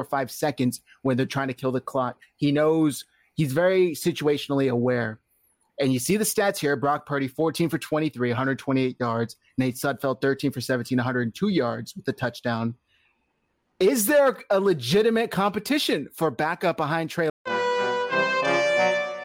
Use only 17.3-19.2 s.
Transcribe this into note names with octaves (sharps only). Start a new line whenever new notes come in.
A#2 G3 B4
B2 G3
C3 E3 G3 C5
C#3 F3 D5
B2 F#3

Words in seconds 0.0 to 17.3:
or five seconds when they're trying to kill the clock. He knows he's very situationally aware. And you see the stats here Brock Purdy, 14 for 23, 128 yards. Nate Sudfeld, 13 for 17, 102 yards with the touchdown. Is there a legitimate competition for backup behind Trey